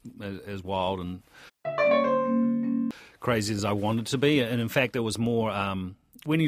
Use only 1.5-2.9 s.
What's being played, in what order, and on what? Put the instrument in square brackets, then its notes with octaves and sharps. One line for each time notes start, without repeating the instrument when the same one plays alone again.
[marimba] D3 [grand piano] E5
[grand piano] D5
[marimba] G3 A#3 C#4
[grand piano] C#5
[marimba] D3 [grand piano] C5
[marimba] G3 A#3 C#4
D3
G3 A#3 C#4